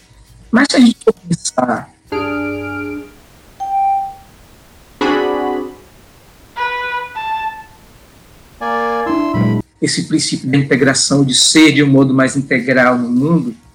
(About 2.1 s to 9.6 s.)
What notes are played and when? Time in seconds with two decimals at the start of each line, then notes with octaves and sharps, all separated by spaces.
2.12 G2 D4 G#4 F6 D7
3.60 G5
5.01 C4 D4 F#4 G#4 B5
6.56 B4
7.15 A5
8.61 A#3 D5 G#5
9.06 D4 E4 C6 E6
9.34 A#2 F#3 G#3 B5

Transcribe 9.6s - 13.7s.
esse princípio da integração, de ser de um modo mais integral no mundo,